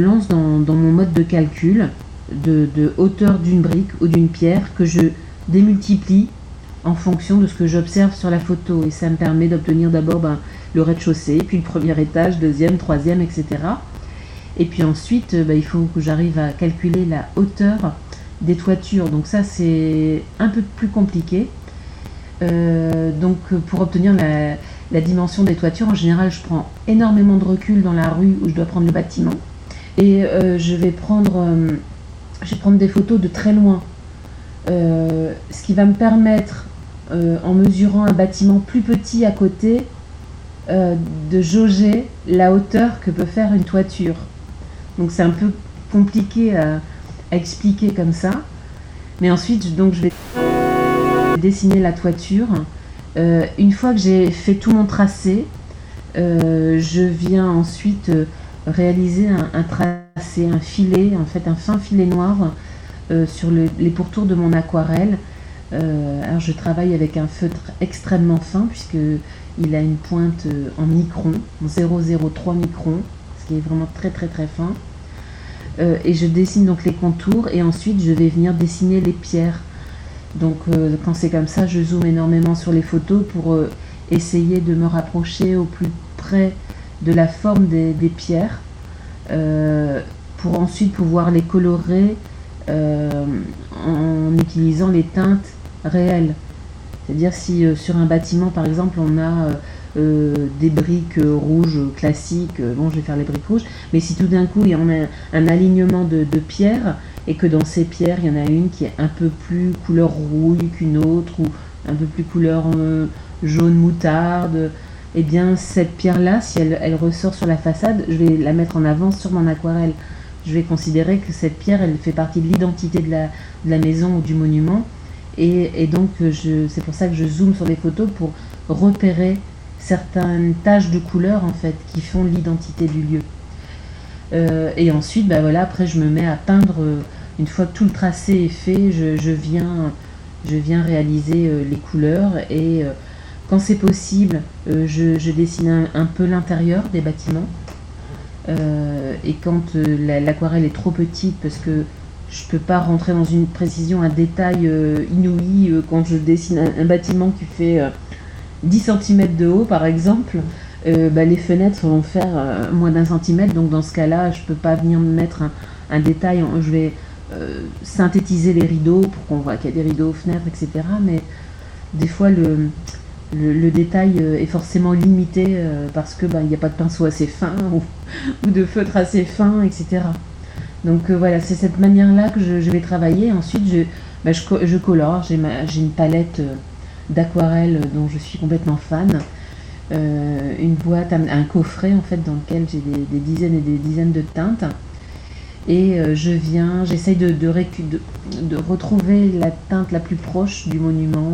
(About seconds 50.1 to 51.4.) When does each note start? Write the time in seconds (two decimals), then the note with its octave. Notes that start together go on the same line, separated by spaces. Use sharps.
50.35 C#3 E3 B3 F#4